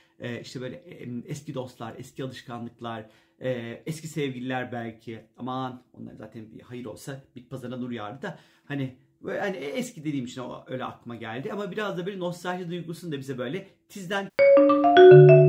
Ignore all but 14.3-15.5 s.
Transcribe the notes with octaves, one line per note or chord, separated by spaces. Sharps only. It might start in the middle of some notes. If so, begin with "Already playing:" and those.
C#5
D4
D6
F5
F#4
D3
E5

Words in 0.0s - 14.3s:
e, işte böyle e, eski dostlar, eski alışkanlıklar, e, eski sevgililer belki. Aman onlar zaten bir hayır olsa bit pazarına nur yağardı da hani Böyle hani eski dediğim için öyle aklıma geldi ama biraz da böyle nostalji duygusunu da bize böyle tizden